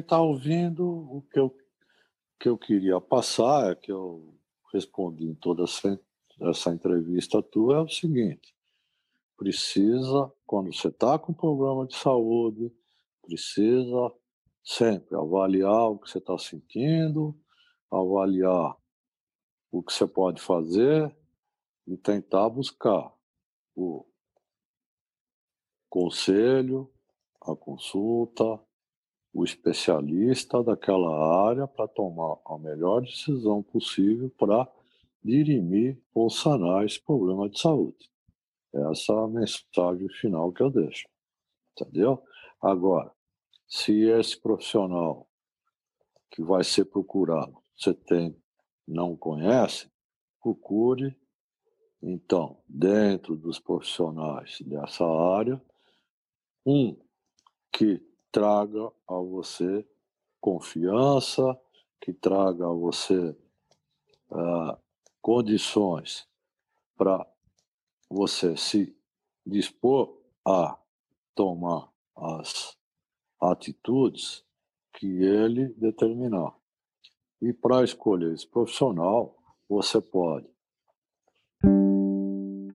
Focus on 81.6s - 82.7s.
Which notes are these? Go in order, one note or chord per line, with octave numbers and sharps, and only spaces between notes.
G3 D4